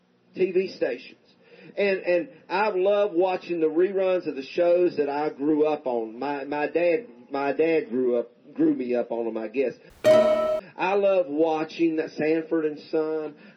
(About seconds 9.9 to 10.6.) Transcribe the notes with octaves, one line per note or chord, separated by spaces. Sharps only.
D#5 E5 F#5 B5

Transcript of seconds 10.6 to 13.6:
I love watching that Sanford and Son.